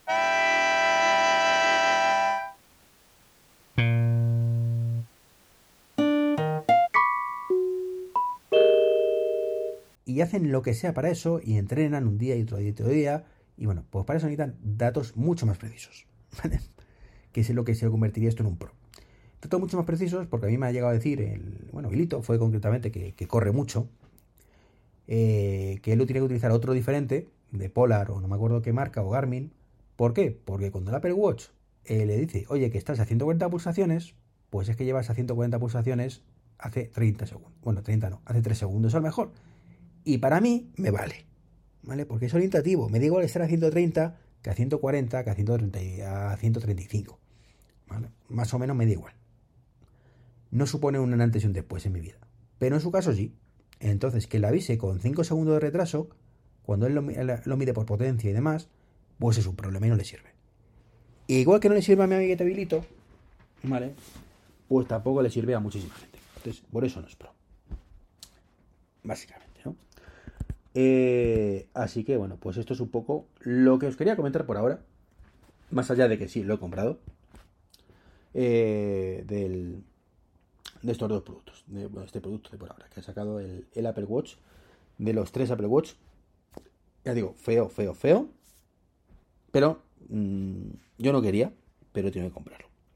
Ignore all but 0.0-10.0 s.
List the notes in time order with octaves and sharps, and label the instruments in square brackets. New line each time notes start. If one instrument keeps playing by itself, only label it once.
[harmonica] E5 G5 B5
[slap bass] A#2
[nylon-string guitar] D4
D#3
F5
[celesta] B5 C#6 D6 B6 C#7
F#4
B5
G4 G#4 A#4 D#5 E7 G7